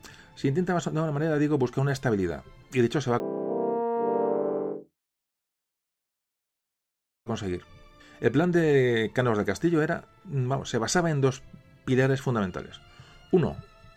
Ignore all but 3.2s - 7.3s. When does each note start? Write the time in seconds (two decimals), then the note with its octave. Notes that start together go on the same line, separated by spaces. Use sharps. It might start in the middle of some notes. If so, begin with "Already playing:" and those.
Already playing: D2 C3 E3 G3
3.46 A#3
3.96 E2 D3 G3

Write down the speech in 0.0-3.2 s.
Se intenta de alguna manera digo buscar una estabilidad y de hecho se va a